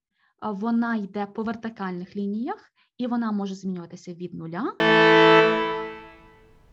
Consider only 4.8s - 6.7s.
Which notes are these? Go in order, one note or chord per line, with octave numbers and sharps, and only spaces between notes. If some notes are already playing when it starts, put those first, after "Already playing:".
Already playing: E3 A3 E4 A4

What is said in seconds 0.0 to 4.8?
вона йде по вертикальних лініях, і вона може змінюватися від 0